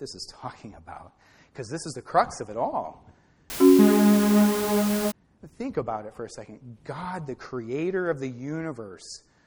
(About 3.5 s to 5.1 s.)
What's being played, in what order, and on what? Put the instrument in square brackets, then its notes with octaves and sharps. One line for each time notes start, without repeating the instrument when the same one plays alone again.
[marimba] C#4 F#4
[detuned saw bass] G#3